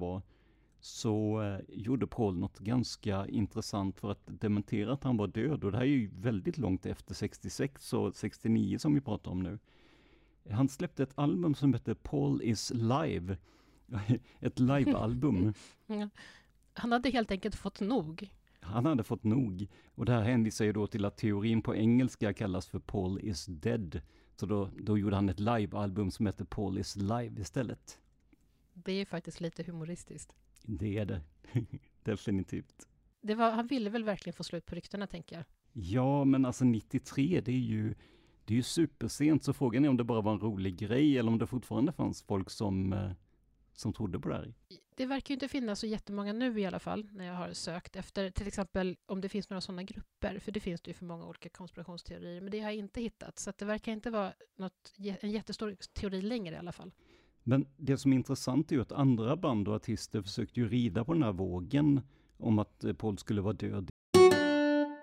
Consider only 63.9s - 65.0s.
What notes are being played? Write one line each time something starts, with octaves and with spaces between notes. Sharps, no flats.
F#4
D4